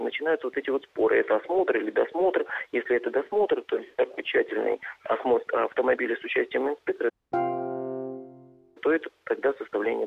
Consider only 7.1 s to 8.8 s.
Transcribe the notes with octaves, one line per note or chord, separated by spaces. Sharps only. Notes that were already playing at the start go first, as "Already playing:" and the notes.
C3 F4 F5 G5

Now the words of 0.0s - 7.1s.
начинаются вот эти вот споры. Это осмотр или досмотр. Если это досмотр, то есть такой тщательный осмотр автомобиля с участием инспектора,